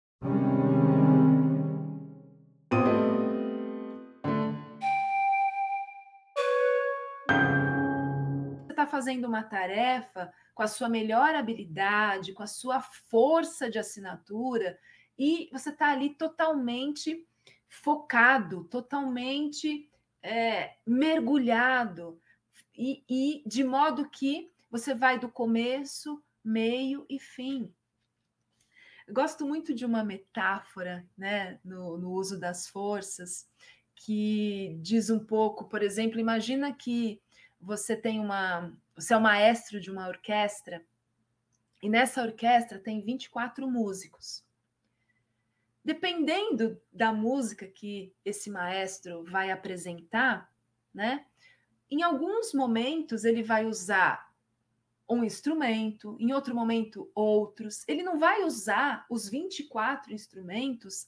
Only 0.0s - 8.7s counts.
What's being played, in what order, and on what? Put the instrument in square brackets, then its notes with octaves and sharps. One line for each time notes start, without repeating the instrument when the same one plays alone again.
[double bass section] C3 D#3 G3 G#3 C4 C#4
[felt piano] A#1 C3 B3 F4 D#6 D#7
G3 A3 B3 C4 F4 D#5
D3 A3
[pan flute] G5
[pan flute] B4 [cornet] C#5
[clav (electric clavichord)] G1 F2 G#2 [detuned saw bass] C#3 [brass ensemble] C#4 [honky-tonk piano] G6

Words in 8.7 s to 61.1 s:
está fazendo uma tarefa com a sua melhor habilidade, com a sua força de assinatura, e você está ali totalmente focado, totalmente é, mergulhado, e, e de modo que você vai do começo, meio e fim. Eu gosto muito de uma metáfora né, no, no uso das forças, que diz um pouco, por exemplo, imagina que você tem uma. Você é o maestro de uma orquestra, e nessa orquestra tem 24 músicos. Dependendo da música que esse maestro vai apresentar, né? Em alguns momentos ele vai usar um instrumento, em outro momento outros. Ele não vai usar os 24 instrumentos